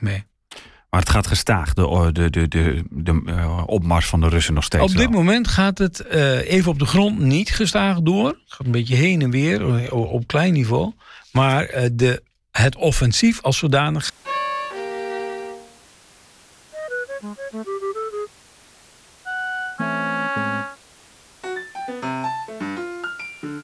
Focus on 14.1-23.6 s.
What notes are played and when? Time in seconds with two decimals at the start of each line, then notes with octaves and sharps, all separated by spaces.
14.25 C#5 D5
14.73 A#3 G4
16.73 D#5
16.90 B4
17.08 C#5
17.22 G#3
17.37 C#5
17.52 A3
17.66 G4
17.81 G4
17.94 A4
18.12 G#4
19.26 F#5
19.79 E3 A3 C4 C#4
20.36 A2 G#3 C4
21.43 F#4
21.56 A6
21.75 G5
21.88 B3
22.02 C3
22.24 A5
22.48 A3
22.60 G2
22.77 F4
23.04 F6
23.19 D7
23.43 D3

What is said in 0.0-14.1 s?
mee. Maar het gaat gestaag, de, de, de, de, de uh, opmars van de Russen nog steeds. Op dit moment gaat het uh, even op de grond niet gestaag door. Het gaat een beetje heen en weer op klein niveau. Maar de het offensief als zodanig